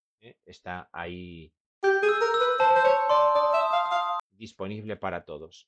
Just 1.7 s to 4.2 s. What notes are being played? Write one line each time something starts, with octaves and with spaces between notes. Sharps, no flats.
G4 G6
G#4
E6
A#4
E6
B4
C5 A5
C5
C#5 C6
D5 C6
D5 D#6
E5
D#6
F5
D#6
F5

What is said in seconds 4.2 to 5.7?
disponible para todos.